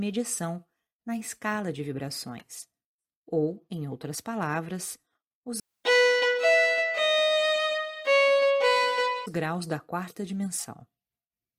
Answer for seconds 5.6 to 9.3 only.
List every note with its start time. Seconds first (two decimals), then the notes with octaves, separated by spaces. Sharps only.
5.85 B4
6.40 E5
6.95 D#5
8.06 C#5
8.61 B4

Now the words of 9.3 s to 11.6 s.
graus da quarta dimensão